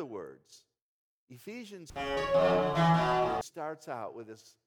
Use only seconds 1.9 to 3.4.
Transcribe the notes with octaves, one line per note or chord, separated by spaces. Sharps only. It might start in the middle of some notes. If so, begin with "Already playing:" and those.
C#3
C#5
F2
D3
E3
B2
A2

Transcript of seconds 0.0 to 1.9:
words, Ephesians